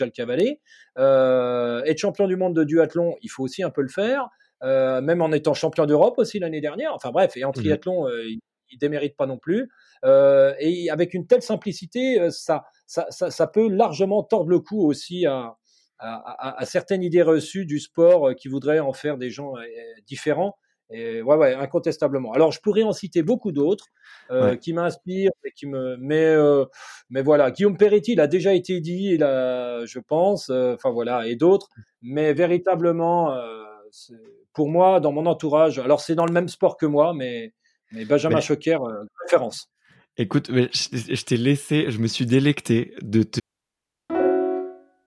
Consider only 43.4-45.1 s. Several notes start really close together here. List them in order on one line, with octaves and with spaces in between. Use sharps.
E4 F#4 C#4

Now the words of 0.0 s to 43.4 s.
le cavaler. Euh, être champion du monde de duathlon, il faut aussi un peu le faire. Euh, même en étant champion d'Europe aussi l'année dernière. Enfin bref, et en mhm. triathlon, euh, il, il, démérite pas non plus. Euh, et avec une telle simplicité, ça, ça, ça, ça, peut largement tordre le cou aussi à, à, à, à, certaines idées reçues du sport qui voudraient en faire des gens différents. Et ouais, ouais, incontestablement. Alors, je pourrais en citer beaucoup d'autres euh, qui m'inspirent et qui me, mais, euh, mais voilà, Guillaume Peretti, il a déjà été dit, il a, je pense, euh, enfin voilà, et d'autres. Mais véritablement, euh, pour moi, dans mon entourage, alors c'est dans le même sport que moi, mais, mais Benjamin Choquer, référence. Écoute, je, t'ai laissé, je me suis délecté de,